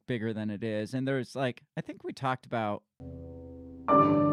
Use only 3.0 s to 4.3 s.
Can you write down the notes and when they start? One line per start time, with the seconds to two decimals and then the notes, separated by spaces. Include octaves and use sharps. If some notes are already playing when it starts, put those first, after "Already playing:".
Already playing: E2 C3
3.88 A1 G2 D3 G3 D5 D6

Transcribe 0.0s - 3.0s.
bigger than it is. And there's like I think we talked about